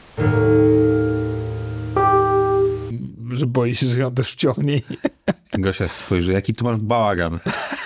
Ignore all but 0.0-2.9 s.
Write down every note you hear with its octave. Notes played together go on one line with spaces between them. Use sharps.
D#2 A2
G4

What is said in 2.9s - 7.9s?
że boi się, że ją też wciągnie. Gosia spojrzy, jaki tu masz bałagan.